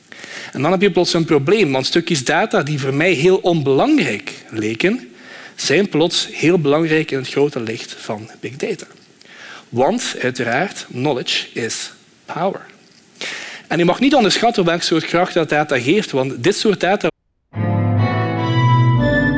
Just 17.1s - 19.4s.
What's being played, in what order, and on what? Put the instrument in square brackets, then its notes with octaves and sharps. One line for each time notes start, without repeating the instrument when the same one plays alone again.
[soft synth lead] G#2 [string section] D3 F3 [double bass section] B3
[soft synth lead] A2 [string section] C3 E3 F#4
[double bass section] B2 [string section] E4 B5
[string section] G#1 D4 A6 [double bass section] C#3 B3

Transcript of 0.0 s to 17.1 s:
En dan heb je plots een probleem, want stukjes data die voor mij heel onbelangrijk leken, zijn plots heel belangrijk in het grote licht van big data. Want uiteraard, knowledge is power. En je mag niet onderschatten welk soort kracht dat data geeft, want dit soort data